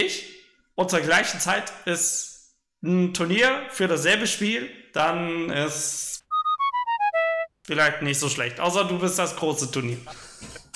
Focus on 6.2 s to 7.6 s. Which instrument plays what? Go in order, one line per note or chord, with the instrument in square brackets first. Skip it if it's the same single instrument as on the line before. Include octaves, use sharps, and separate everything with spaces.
[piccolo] D#6
D#6
C#6
B5
A#5
G#5
E5